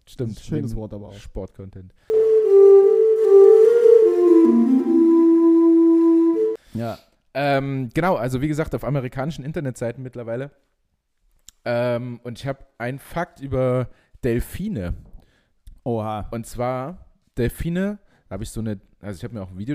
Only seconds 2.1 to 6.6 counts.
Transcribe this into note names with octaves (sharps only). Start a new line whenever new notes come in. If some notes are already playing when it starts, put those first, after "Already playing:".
Already playing: A4
G4
A4
A4
G4
A4
A#4
A4
F4
E4
A#3
C4
F4
E4
A4